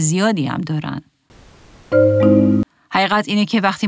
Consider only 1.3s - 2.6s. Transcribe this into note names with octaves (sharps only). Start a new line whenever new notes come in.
G#2 D#4 C5 D5 F6
G#3 C4 D#4 E4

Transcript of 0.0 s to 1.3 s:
زیادی هم دارن.